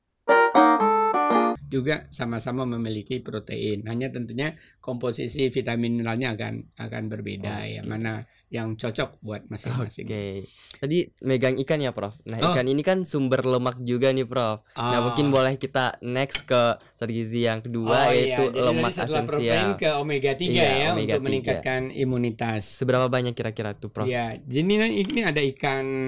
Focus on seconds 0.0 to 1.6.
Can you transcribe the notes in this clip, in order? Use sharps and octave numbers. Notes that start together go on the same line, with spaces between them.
F4 G4 A#4 D5
A#3 D#4 C#5 F#5
G#3 A4
D4 F#4
A#3 F4 G#4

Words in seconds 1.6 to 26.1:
juga sama-sama memiliki protein. Hanya tentunya komposisi vitamin mineralnya akan akan berbeda ya. Oke. Mana yang cocok buat Oke. masing-masing. Tadi megang ikan ya, Prof. Nah, Oh. ikan ini kan sumber lemak juga nih, Prof. Nah, Ah. mungkin boleh kita next ke zat gizi yang kedua Oh, yaitu iya. Lemak esensial. ke omega 3 Iya, ya omega untuk 3. meningkatkan imunitas. Seberapa banyak kira-kira tuh, Prof? Ya, jadi ini, ada ikan